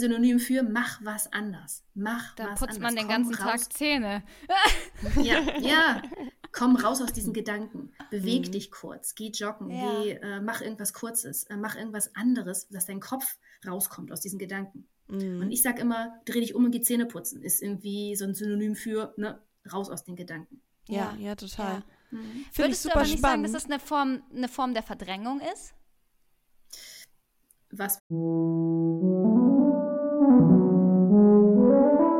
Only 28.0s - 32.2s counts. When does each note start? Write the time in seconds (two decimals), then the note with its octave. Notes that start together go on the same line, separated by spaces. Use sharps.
28.10 E3
29.01 F#3
29.24 A3
29.36 B3
29.48 C#4
29.60 D4
30.20 C#4
30.30 B3
30.40 E3
30.49 F#3
31.10 G#3
31.55 B3
31.70 C#4
31.85 D4
31.99 E4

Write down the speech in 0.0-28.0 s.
Synonym für mach was anders. Mach Da was putzt anders. man den Komm ganzen raus. Tag Zähne. Ja, ja. Komm raus aus diesen Gedanken. Beweg Mhm. dich kurz. Geh joggen. Ja. Geh, äh, mach irgendwas Kurzes. Äh, mach irgendwas anderes, dass dein Kopf rauskommt aus diesen Gedanken. Mhm. Und ich sag immer, dreh dich um und geh Zähne putzen. Ist irgendwie so ein Synonym für, ne, raus aus den Gedanken. ja, ja, total. Ja. Ich Würdest du super aber nicht sagen, spannend. dass das eine Form, eine Form der Verdrängung ist? Was